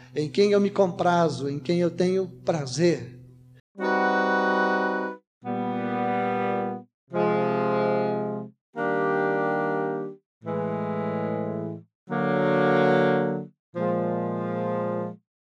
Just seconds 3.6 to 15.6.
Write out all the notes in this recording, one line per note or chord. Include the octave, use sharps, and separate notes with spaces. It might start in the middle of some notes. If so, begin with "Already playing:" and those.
G3 C4 D#4 F#4 B4
A#2 G3 B3
C3 F3 G#3
D#3 G3 A#3 D4 G4
A2 E3 G#3
D3 F#3 A#3
A#2 F3 G#3